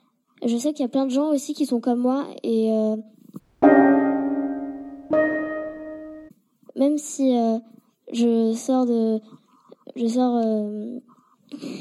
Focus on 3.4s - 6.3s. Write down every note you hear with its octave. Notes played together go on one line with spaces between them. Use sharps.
C#4 D4 G4 D#5 F5 G5
D#4 D#5